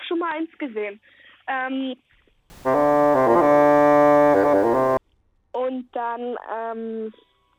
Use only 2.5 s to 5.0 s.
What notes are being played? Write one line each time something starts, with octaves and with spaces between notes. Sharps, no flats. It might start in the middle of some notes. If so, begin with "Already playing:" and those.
C3
D3
C3
A#2
F3
D3
G2
D3
G2
A#2
C3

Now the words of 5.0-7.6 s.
und dann ähm,